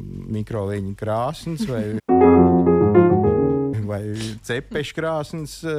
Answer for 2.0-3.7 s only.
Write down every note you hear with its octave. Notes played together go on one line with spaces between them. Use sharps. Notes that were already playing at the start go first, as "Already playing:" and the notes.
F2 F#4
F2 G#4
F3 F#4
F2
F3 G#4
G#2
F3 F4
G#2 F#4
D#2 G#4
C#3